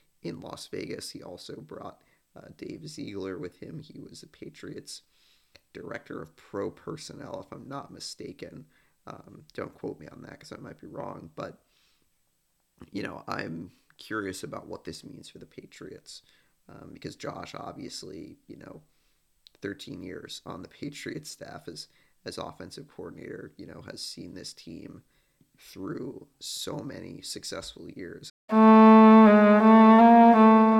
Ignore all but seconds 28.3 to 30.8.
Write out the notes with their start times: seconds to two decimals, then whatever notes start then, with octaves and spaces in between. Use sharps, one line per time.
28.53 A3
29.26 G#3
29.63 A3
29.99 A#3
30.36 A3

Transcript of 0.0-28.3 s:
in Las Vegas. He also brought uh, Dave Ziegler with him. He was the Patriots director of pro personnel, if I'm not mistaken. Um, don't quote me on that because I might be wrong. But, you know, I'm curious about what this means for the Patriots um, because Josh, obviously, you know, 13 years on the Patriots staff as, as offensive coordinator, you know, has seen this team through so many successful years.